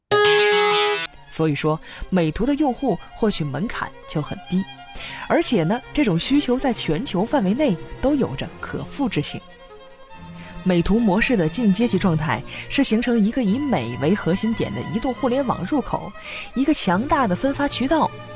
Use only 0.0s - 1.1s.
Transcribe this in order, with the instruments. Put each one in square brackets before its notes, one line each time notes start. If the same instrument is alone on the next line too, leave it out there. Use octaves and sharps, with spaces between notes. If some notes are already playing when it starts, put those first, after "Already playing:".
[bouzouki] G#4
[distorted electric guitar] D#3
G#3
F#3
E3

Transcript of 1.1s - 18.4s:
所以说美图的用户获取门槛就很低，而且呢，这种需求在全球范围内都有着可复制性。美图模式的进阶级状态是形成一个以美为核心点的移动互联网入口，一个强大的分发渠道。